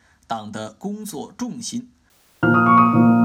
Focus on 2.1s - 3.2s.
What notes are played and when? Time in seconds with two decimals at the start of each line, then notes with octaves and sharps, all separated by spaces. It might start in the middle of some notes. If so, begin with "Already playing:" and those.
2.43 A#2 F3 A#3 F6
2.54 D#6
2.66 C#6
2.78 D#6
2.93 A#2 F3 A#3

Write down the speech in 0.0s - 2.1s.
党的工作重心